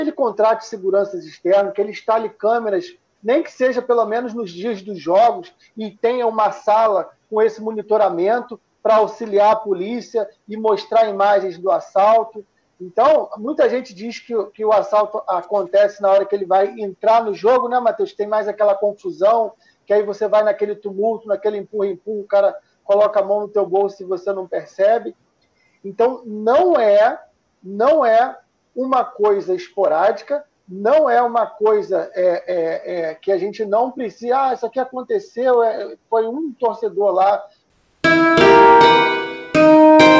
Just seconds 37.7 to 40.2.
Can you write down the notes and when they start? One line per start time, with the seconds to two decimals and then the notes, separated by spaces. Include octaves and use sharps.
38.04 E4
38.37 A#3 G4
38.81 B4 F#5
39.55 D#4
39.99 C5 G5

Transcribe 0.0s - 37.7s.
ele contrate seguranças externas, que ele instale câmeras, nem que seja pelo menos nos dias dos jogos, e tenha uma sala com esse monitoramento para auxiliar a polícia e mostrar imagens do assalto. Então, muita gente diz que, que o assalto acontece na hora que ele vai entrar no jogo, né, Matheus? Tem mais aquela confusão, que aí você vai naquele tumulto, naquele empurra-empurra, o cara coloca a mão no teu bolso e você não percebe. Então, não é, não é uma coisa esporádica, não é uma coisa é, é, é, que a gente não precisa. Ah, isso aqui aconteceu, é, foi um torcedor lá